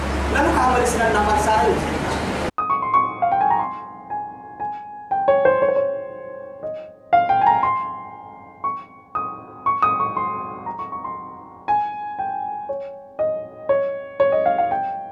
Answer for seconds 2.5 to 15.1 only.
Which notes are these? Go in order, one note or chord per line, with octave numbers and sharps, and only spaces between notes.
D#6
C#6
C6
C#6
F5
G5
G#5
A#5
C6
G#5
G#5
G5
C#5
C5
C#5
C5
C#5
D#5
F5
G5
G#5
A#5
C6
C#6
D#6
C#6
D#6
C#6
C6
A#5
C#6
C#6
C6
G#5
G5
C#5
D#5
C#5
C#5
D#5
F5
F5
G5